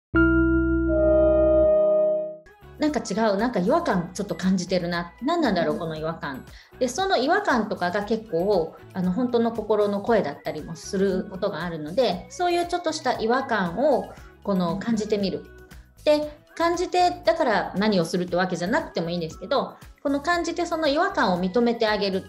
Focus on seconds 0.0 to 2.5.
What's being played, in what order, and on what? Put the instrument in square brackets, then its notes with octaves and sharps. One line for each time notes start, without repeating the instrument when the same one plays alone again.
[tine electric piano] B1 E4 F6
[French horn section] E3 G3 D#5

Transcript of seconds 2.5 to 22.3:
なんか違うなんか違和感ちょっと感じてるな。何なんだろうこの違和感。でその違和感とかが結構あの本当の心の声だったりもすることがあるのでそういうちょっとした違和感をこの感じてみる。で感じてだから何をするってわけじゃなくてもいいんですけどこの感じてその違和感を認めてあげる。